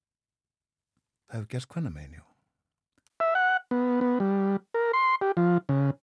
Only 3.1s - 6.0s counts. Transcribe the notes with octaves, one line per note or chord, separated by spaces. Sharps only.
E5
F#5
B3
B3
G3
A#4
C6
G4
F3
C#3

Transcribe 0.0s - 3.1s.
Það hefur gerst hvenna megin, já.